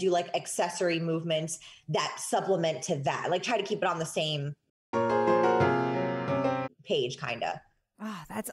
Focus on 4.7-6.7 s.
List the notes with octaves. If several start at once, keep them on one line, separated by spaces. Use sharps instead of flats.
A#2 A#4 C#5
G#4 C5
F3 G#4 C5
F#4 A#4
C3 F4 G#4
F#3
C3 C#4
C4